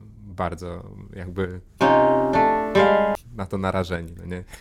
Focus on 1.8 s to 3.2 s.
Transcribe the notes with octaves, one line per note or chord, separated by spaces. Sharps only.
C3 C#4 D#4 F4
A3 D4
G3 G#3 F5